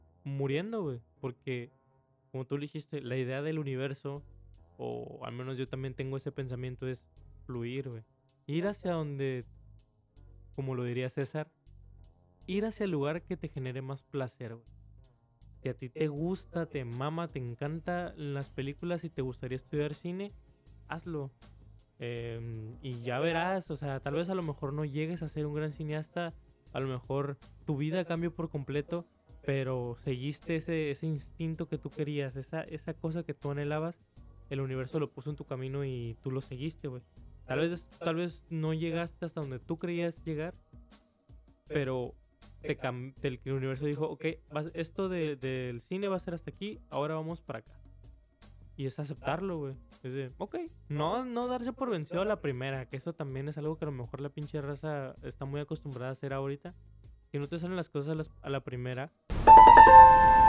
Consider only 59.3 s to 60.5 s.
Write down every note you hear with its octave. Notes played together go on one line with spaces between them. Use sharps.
A5
B5
A#5
A5
C5